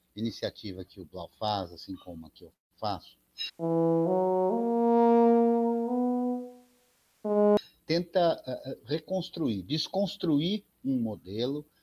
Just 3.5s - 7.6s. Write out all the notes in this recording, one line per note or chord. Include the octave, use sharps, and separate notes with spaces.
E3
F#3
A#3
B3
G#3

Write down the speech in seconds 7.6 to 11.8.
tenta uh, reconstruir, desconstruir um modelo